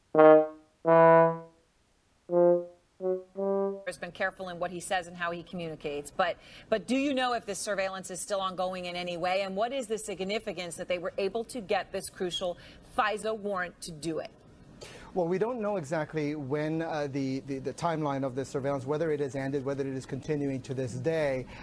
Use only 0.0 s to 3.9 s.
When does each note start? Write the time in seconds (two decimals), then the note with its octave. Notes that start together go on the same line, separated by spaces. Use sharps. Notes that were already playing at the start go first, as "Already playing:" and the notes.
0.15 D#3
0.87 E3
2.31 F3
3.02 F#3
3.38 G3